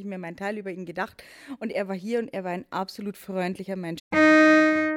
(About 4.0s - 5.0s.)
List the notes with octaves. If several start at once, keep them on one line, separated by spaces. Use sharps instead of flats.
D#4